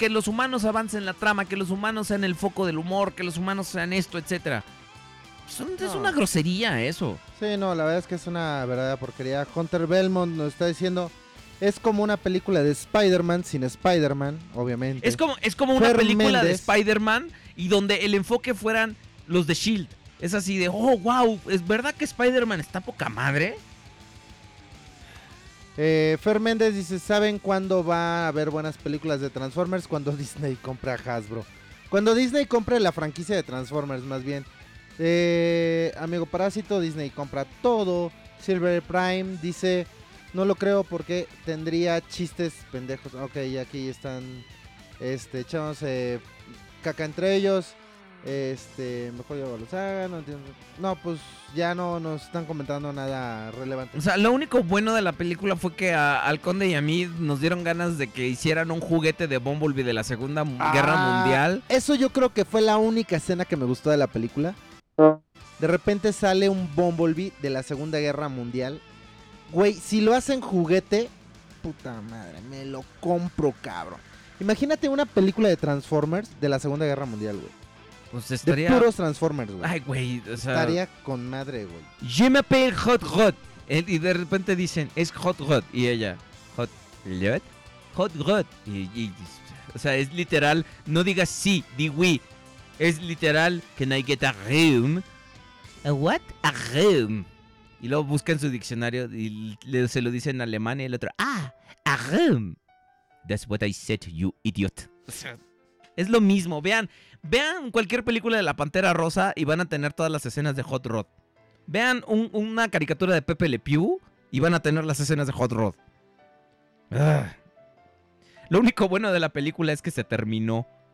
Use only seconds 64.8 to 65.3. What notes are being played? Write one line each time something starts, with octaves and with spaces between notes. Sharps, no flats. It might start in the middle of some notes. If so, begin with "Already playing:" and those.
D#3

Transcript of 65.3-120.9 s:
De repente sale un Bumblebee de la Segunda Guerra Mundial. Güey, si lo hacen juguete, puta madre, me lo compro, cabrón. Imagínate una película de Transformers de la Segunda Guerra Mundial, güey. Pues De puros Transformers, güey. Ay, güey, o sea... Estaría con madre, güey. Je m'appelle Hot Rod. Y de repente dicen, es Hot Rod. Y ella, Hot Rod. Hot Rod. Y, y- o sea, es literal, no digas sí, di oui. Es literal, can I get a room? ¿A what? A room. Y luego busca en su diccionario y le- se lo dice en alemán y el otro, ah, a room. That's what I said, you idiot. O sea, es lo mismo. Vean, vean cualquier película de la Pantera Rosa y van a tener todas las escenas de Hot Rod. Vean un- una caricatura de Pepe Le Pew y van a tener las escenas de Hot Rod. Ah. Lo único bueno de la película es que se terminó.